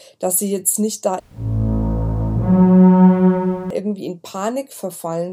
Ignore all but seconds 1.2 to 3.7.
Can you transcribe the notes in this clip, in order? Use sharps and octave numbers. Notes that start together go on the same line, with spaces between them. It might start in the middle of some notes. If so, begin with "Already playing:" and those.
A1
F#3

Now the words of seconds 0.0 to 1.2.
dass sie jetzt nicht da